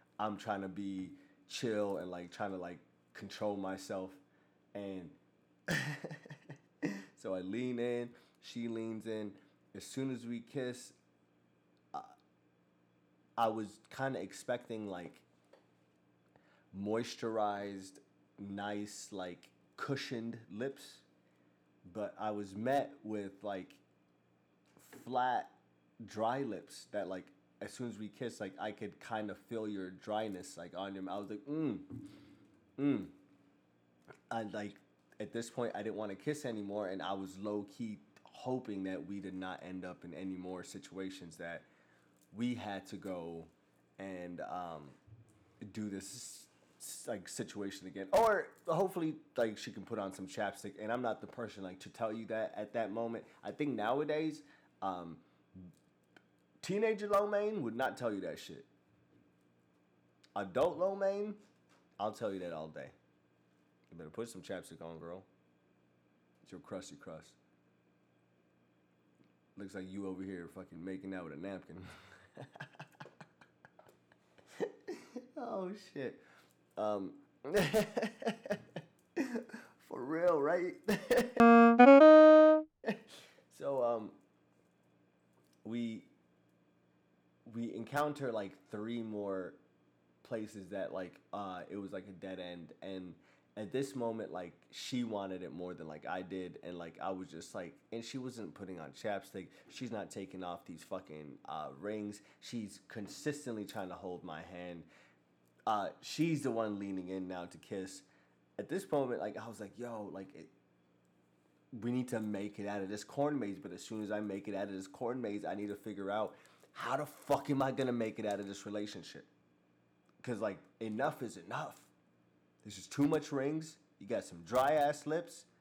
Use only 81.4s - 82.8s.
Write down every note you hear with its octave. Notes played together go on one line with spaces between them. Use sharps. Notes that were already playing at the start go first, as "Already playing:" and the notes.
Already playing: A#3
B3
C#4
D#4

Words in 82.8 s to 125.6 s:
so um, we we encounter like three more places that like uh it was like a dead end. And at this moment like she wanted it more than like I did. And like I was just like and she wasn't putting on chapstick. She's not taking off these fucking uh rings. She's consistently trying to hold my hand. Uh she's the one leaning in now to kiss. At this moment like I was like yo like it we need to make it out of this corn maze. But as soon as I make it out of this corn maze I need to figure out how the fuck am I gonna make it out of this relationship because like enough is enough this is too much rings. You got some dry ass lips.